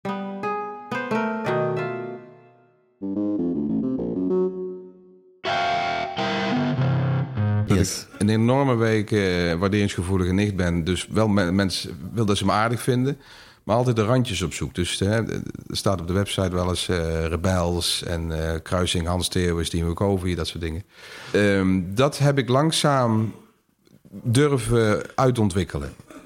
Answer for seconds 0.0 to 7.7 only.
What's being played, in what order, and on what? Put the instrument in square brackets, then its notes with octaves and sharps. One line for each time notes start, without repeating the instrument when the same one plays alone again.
[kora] G3 B3
G#4
B3 C5
A3 A#4
B2 D#3 D5
F4 E5
[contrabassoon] G2
G#2
F2
D2
A1
C3
A#1
F#2
F#3
[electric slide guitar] F#4 E5 F5 G5
G3 E4 A#4 E5 G5
D3 B3
C3 E3
G#2